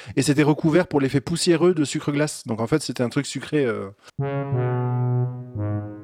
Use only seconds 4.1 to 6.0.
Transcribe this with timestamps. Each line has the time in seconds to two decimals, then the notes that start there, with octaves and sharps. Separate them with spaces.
4.19 C#3
4.52 B2
5.55 G#2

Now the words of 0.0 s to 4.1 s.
Et c'était recouvert pour l'effet poussiéreux de sucre glace. Donc en fait, c'était un truc sucré euh,